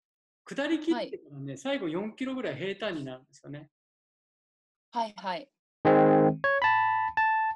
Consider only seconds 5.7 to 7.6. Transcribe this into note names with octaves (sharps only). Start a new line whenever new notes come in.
D#3 G#3 C4
C#5
A5 B5
A5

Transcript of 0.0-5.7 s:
下り切ってからね、最後4キロぐらい平坦になるんですよね。はいはい。